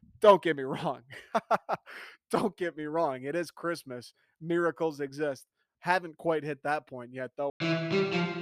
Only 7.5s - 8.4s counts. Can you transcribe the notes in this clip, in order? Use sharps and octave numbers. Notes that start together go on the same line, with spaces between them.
E3
G3
F3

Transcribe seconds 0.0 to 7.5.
Don't get me wrong. Don't get me wrong. It is Christmas. Miracles exist. Haven't quite hit that point yet, though.